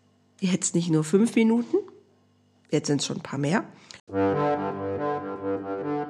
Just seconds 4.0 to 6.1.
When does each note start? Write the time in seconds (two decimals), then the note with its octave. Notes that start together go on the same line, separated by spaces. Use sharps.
4.10 G2
4.31 D3
4.53 G2
4.74 G2
4.95 D3
5.17 G2
5.38 G2
5.59 G2
5.80 D3